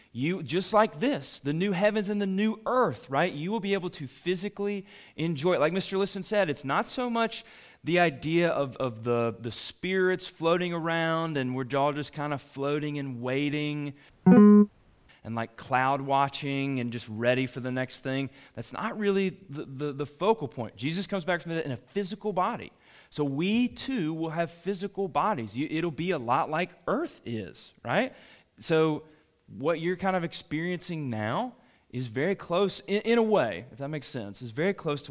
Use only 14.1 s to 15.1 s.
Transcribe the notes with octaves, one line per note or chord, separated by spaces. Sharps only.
F#3
B3
G#3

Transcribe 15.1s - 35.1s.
and like cloud watching and just ready for the next thing. That's not really the, the, the focal point. Jesus comes back from it in a physical body. So we too will have physical bodies. It'll be a lot like Earth is, right? So what you're kind of experiencing now is very close, in, in, a way, if that makes sense, is very close to